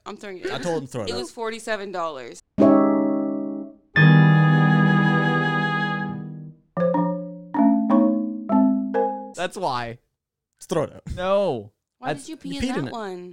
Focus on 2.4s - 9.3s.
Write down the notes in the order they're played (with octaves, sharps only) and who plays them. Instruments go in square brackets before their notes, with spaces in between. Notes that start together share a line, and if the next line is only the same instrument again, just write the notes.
[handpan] G#3 C#4 D#4 G4 C#5 E5
[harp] D#3 D#5 G#6 [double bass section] E3 G3 B3 [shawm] G#4 [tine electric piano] A6
[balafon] F3 C5
F3 D4
A3 C#4 D4
A3 B3 D4 D#4 C#5 C#6
G#3 C4
A#4 C5 G#5